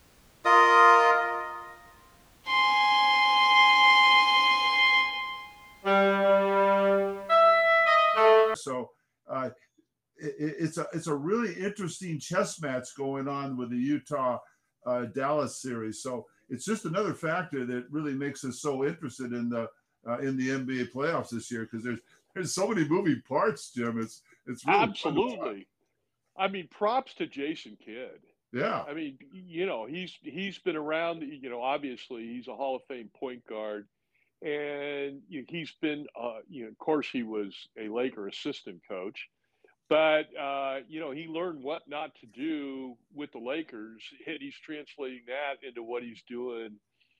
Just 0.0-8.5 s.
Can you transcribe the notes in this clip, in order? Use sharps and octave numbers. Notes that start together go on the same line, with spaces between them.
F4 A#4 D#5 D#6
G#5 C6
G3
G3
E5
D#5
A3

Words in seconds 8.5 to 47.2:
So uh, it, it's a it's a really interesting chess match going on with the Utah uh, Dallas series. So it's just another factor that really makes us so interested in the uh, in the NBA playoffs this year because there's there's so many moving parts, Jim. It's it's really absolutely. I mean, props to Jason Kidd. Yeah. I mean, you know, he's he's been around. You know, obviously he's a Hall of Fame point guard, and he's been. Uh, you know, of course, he was a Laker assistant coach, but uh, you know, he learned what not to do with the Lakers, and he's translating that into what he's doing